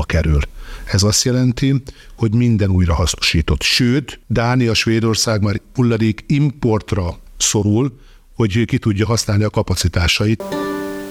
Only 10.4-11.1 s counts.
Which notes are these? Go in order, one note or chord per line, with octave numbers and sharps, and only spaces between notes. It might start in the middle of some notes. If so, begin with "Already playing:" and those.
Already playing: G3
D4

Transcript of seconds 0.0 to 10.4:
kerül. Ez azt jelenti, hogy minden újra hasznosított. Sőt, Dánia, Svédország már hulladék importra szorul, hogy ki tudja használni a kapacitásait.